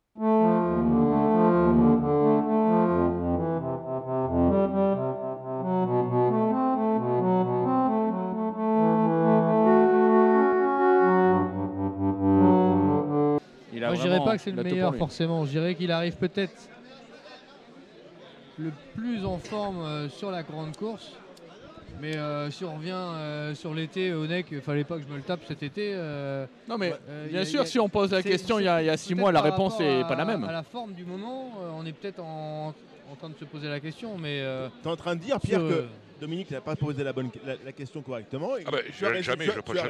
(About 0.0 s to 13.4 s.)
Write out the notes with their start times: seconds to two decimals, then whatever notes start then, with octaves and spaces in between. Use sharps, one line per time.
0.18 A3
0.40 F3
0.63 D#2
0.86 D3
1.08 A3
1.30 F3
1.53 D#2
1.76 D3
1.98 D3
2.21 A3
2.44 A3
2.66 F3
2.89 F2
3.11 F2
3.33 E3
3.56 C3
3.79 C3
4.02 C3
4.24 F2
4.46 G3
4.69 G3
4.91 C3
5.14 C3
5.37 C3
5.59 F#3
5.82 B2
6.04 B2
6.27 A3
6.49 C4
6.73 A3
6.95 B2
7.18 F#3
7.40 B2
7.62 C4
7.85 A3
8.08 F#3
8.31 A3
8.53 A3
8.76 E3
8.98 E3
9.20 A3
9.43 A3
9.65 F#4
9.88 A3
10.11 F#4
10.34 C#4
10.56 C#4
10.78 F#4
11.01 F#3
11.24 G2
11.46 G2
11.69 G2
11.91 G2
12.14 G2
12.37 F#3
12.59 G2
12.82 D3
13.04 D3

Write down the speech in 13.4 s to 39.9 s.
Il a Moi, je dirais pas que c'est le meilleur forcément. Je dirais qu'il arrive peut-être le plus en forme euh, sur la grande course. Mais euh, si on revient euh, sur l'été au NEC, il fallait pas que je me le tape cet été. euh, Non, mais euh, bien a- sûr, a- si on pose la question il y a, il y a six mois, la réponse n'est pas la même. À la forme du moment, euh, on est peut-être en, en train de se poser la question, mais euh, Tu es en train de dire, Pierre, sur, que Dominique n'a pas posé la, bonne, la, la question correctement. et Ah bah, tu as raison- jamais, je tu as jamais.